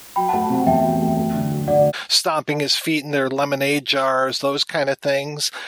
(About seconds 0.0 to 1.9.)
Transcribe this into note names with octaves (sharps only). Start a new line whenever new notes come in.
F#3 G5 B5
F#5 A5
A3
C3 F#5 A5
E2 E5 G5
F#3
A3
A3
D3
F#3
D3 D5 F#5